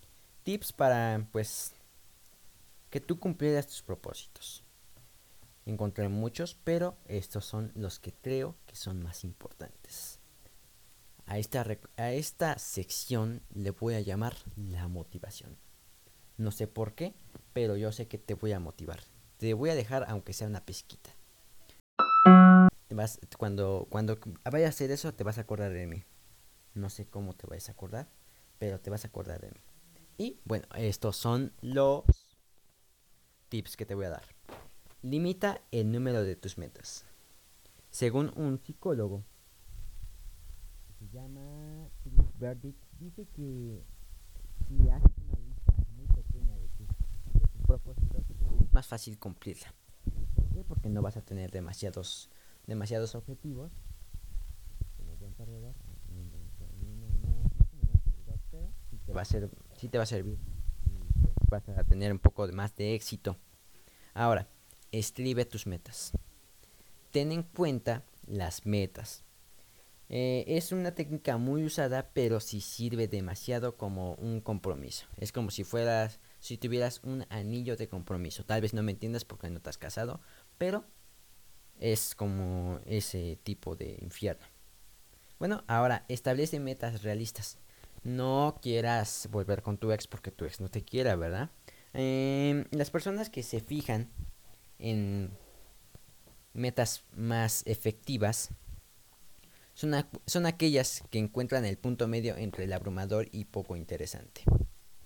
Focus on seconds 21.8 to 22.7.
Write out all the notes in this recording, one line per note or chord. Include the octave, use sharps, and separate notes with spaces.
E6
F#3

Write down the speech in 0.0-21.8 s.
tips para, pues, que tú cumplieras tus propósitos. Encontré muchos, pero estos son los que creo que son más importantes. A esta, a esta sección le voy a llamar la motivación. No sé por qué, pero yo sé que te voy a motivar. Te voy a dejar aunque sea una pesquita.